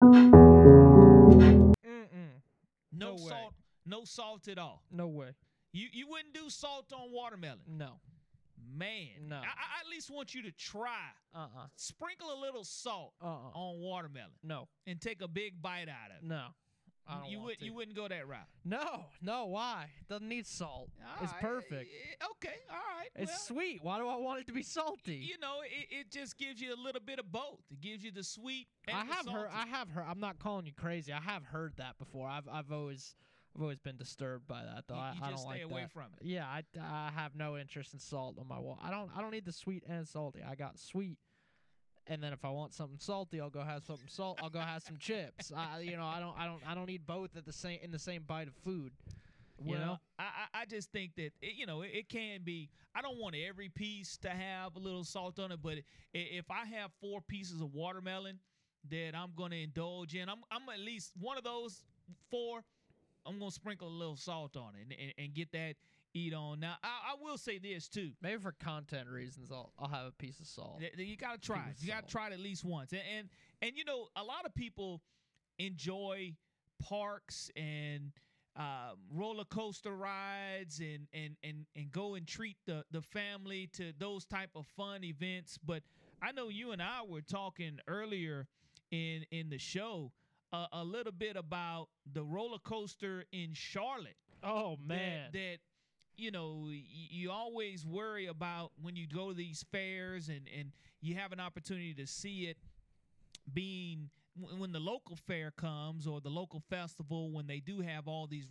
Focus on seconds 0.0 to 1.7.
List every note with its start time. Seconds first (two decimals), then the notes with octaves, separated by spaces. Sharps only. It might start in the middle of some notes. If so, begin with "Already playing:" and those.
0.02 B3
0.33 E2
0.65 C#3
0.96 G3
1.27 E1